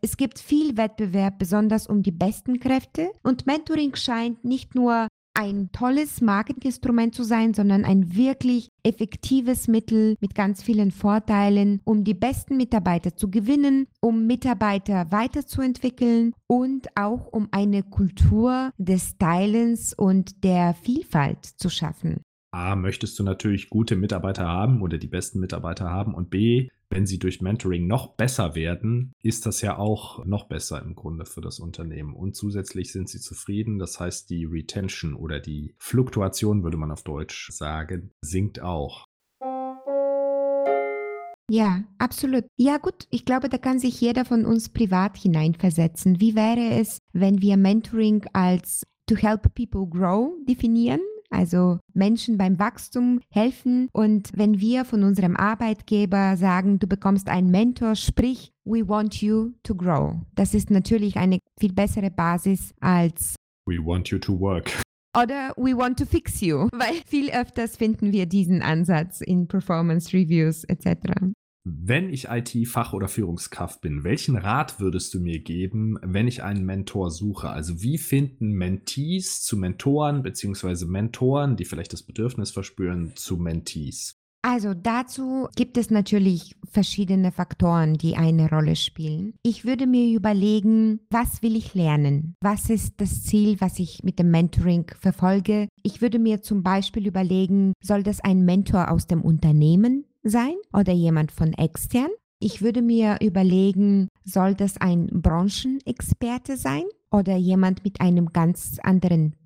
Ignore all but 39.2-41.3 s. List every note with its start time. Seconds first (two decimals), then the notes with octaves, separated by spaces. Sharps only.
39.42 C4
39.87 C#4
40.66 G#4 F5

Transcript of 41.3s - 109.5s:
Ja, absolut. Ja gut, ich glaube, da kann sich jeder von uns privat hineinversetzen. Wie wäre es, wenn wir Mentoring als to help people grow definieren? also Menschen beim Wachstum helfen. Und wenn wir von unserem Arbeitgeber sagen, du bekommst einen Mentor, sprich, we want you to grow. Das ist natürlich eine viel bessere Basis als we want you to work. Oder we want to fix you, weil viel öfters finden wir diesen Ansatz in Performance Reviews etc. Wenn ich IT-Fach- oder Führungskraft bin, welchen Rat würdest du mir geben, wenn ich einen Mentor suche? Also wie finden Mentees zu Mentoren beziehungsweise Mentoren, die vielleicht das Bedürfnis verspüren, zu Mentees? Also dazu gibt es natürlich verschiedene Faktoren, die eine Rolle spielen. Ich würde mir überlegen, was will ich lernen? Was ist das Ziel, was ich mit dem Mentoring verfolge? Ich würde mir zum Beispiel überlegen, soll das ein Mentor aus dem Unternehmen sein oder jemand von extern. Ich würde mir überlegen, soll das ein Branchenexperte sein oder jemand mit einem ganz anderen